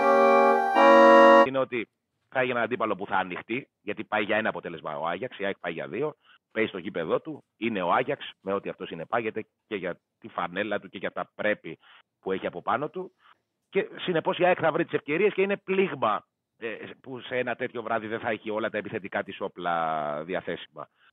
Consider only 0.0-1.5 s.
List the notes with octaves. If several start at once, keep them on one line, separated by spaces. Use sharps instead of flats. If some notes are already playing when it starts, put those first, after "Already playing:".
Already playing: A#3 C#4 G4 G5
A#3 C#4 E4 A#5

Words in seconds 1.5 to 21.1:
είναι ότι θα έχει έναν αντίπαλο που θα ανοιχτεί, γιατί πάει για ένα αποτέλεσμα ο Άγιαξ, η ΑΕΚ πάει για δύο. Παίζει στο γήπεδό του, είναι ο Άγιαξ, με ό,τι αυτός συνεπάγεται και για τη φανέλα του και για τα πρέπει που έχει από πάνω του. και συνεπώς η ΑΕΚ θα βρει τις ευκαιρίες και είναι πλήγμα ε, που σε ένα τέτοιο βράδυ δεν θα έχει όλα τα επιθετικά της όπλα διαθέσιμα.